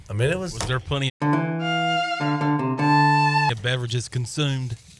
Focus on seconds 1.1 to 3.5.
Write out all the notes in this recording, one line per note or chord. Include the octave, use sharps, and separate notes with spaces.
D3
E3
F5
D3
D3
C3
D3 A5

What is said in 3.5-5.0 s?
of beverages consumed?